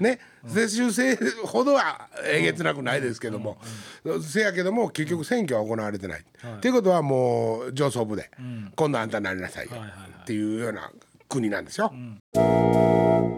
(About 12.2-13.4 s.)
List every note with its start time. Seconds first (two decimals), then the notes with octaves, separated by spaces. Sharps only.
12.35 A#1 B3 G#4 A#4 E5
12.74 E5